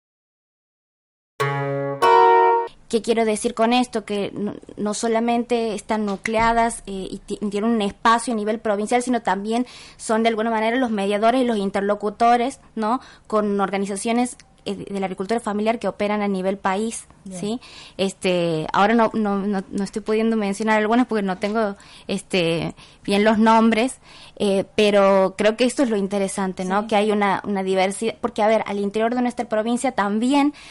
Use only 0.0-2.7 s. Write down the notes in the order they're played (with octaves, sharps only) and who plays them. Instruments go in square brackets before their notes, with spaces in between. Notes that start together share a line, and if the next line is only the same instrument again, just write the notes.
[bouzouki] C#3
[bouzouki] E4 F#4 [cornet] A#4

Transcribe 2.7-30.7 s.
¿Qué quiero decir con esto? Que no, no solamente están nucleadas eh, y ti- tienen un espacio a nivel provincial, sino también son de alguna manera los mediadores y los interlocutores, ¿no? Con organizaciones eh, de la agricultura familiar que operan a nivel país, Bien. ¿sí? Este, ahora no, no, no, no estoy pudiendo mencionar algunas porque no tengo este bien los nombres, eh, pero creo que esto es lo interesante, ¿no? Que hay una, una diversidad, porque a ver, al interior de nuestra provincia también